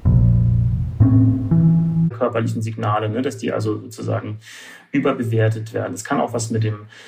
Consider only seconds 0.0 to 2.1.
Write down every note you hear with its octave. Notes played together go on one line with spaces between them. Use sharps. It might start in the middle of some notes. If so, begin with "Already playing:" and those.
F1 A#1
A2 C4 C#4
E3